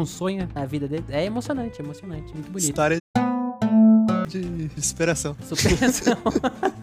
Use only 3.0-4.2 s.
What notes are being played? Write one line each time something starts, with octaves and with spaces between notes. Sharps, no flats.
B3
A3
F#3